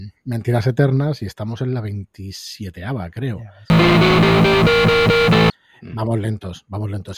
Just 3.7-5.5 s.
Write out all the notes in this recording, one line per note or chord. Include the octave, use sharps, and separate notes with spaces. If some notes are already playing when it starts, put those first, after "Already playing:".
Already playing: A2 E3
F4
F#4
G4
G4
A#4
A#4
A#4
A2 E3 A4